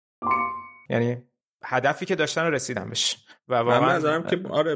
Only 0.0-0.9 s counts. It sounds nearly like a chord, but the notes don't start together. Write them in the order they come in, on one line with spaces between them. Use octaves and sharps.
D6 C6 C#7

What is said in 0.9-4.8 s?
یعنی هدفی که داشتن رو رسیدن بهش. و واقعا نظرم که آره.